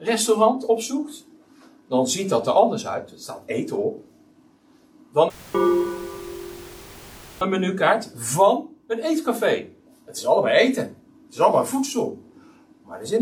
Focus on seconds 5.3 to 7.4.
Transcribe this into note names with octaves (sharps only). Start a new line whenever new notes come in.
F4 G4 C5 B5 D6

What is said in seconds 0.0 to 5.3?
restaurant opzoekt, dan ziet dat er anders uit. Er staat eten op. Dan